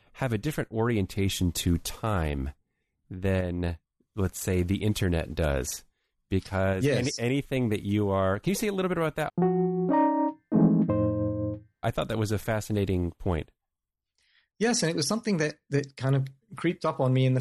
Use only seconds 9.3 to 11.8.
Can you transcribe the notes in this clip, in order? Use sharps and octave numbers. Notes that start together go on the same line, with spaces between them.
F3 F#4
C#4 D#4 D5 A#5
E3 F3 G#3 A3 C4 D#4
F2 A2 D#4 C5